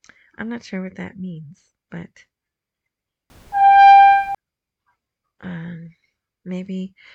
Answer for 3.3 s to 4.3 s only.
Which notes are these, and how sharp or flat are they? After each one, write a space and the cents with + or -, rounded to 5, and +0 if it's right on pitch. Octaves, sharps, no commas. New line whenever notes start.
G5 +20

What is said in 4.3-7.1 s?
um, maybe